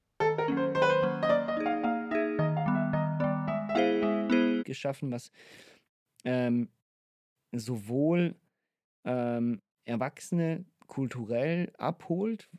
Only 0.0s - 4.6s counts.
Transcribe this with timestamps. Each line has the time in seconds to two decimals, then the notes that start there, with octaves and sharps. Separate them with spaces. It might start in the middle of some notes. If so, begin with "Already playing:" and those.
0.20 D#3 A4
0.38 A#4
0.48 F#3 A#3 C#4
0.57 C5
0.75 D#3 C5
0.82 B4
0.90 C5
1.03 F#3 A#3 C#4
1.23 D#5
1.29 A#3 D5
1.48 D#5
1.57 D#4 G#4
1.66 F5
1.84 A#3 F5
2.11 D#4 G#4 E5
2.39 D#3 D#5
2.57 F5
2.66 G3 B3
2.75 E5
2.93 D#3 D#5
3.20 G3 B3 D5
3.47 G#3 E5
3.69 E5
3.75 B3 E4 G#4 C5 F5
4.02 G#3 E5
4.30 B3 E4 G#4 C5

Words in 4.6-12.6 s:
geschaffen, was ähm, sowohl ähm, Erwachsene kulturell abholt,